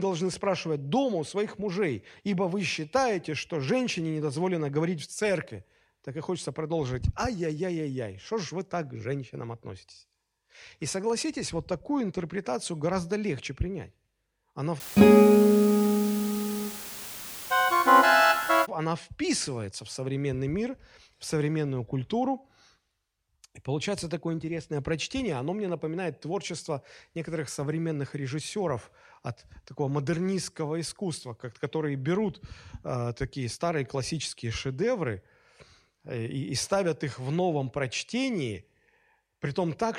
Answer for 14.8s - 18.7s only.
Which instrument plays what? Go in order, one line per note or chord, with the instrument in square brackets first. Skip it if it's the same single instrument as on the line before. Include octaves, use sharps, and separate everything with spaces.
[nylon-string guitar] G#3 A#3 C#4 G#4
[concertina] C5 F#5
F4 C#6
C4 C#4 F4 B4
E5 F5 G#5 A5 E6 F#6
E4 C#5 E5 F5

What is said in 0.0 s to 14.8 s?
должны спрашивать дома у своих мужей, ибо вы считаете, что женщине не дозволено говорить в церкви. Так и хочется продолжить. Ай-яй-яй-яй-яй, что ж вы так к женщинам относитесь? И согласитесь, вот такую интерпретацию гораздо легче принять. Она,